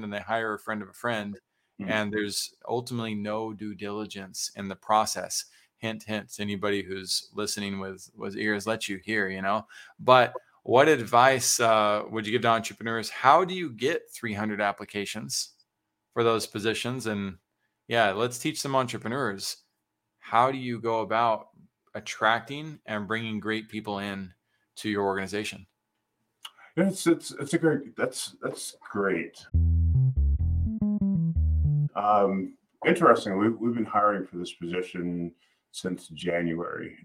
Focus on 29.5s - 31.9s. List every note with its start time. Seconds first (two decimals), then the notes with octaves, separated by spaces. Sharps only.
29.54 E2
29.94 C3
30.16 C#2
30.39 E1
30.66 A3
30.81 G#3
31.01 G3
31.15 E3
31.35 D#2
31.64 D3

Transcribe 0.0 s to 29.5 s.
and they hire a friend of a friend. Mm-hmm. And there's ultimately no due diligence in the process hint hint anybody who's listening with with ears let you hear you know? But what advice uh, would you give to entrepreneurs? How do you get 300 applications for those positions? And yeah let's teach some entrepreneurs. How do you go about attracting and bringing great people in to your organization? It's it's it's a great that's that's great.